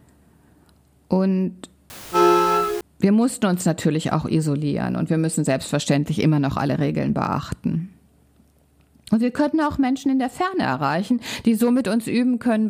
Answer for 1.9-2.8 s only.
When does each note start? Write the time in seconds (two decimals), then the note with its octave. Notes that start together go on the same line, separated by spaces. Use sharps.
2.14 F3 F4 G#4 E6